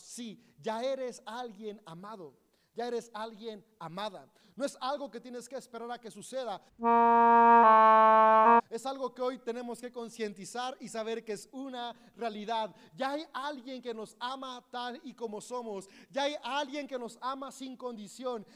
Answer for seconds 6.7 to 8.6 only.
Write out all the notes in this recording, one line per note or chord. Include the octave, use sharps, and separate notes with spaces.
A#3
A3
A#3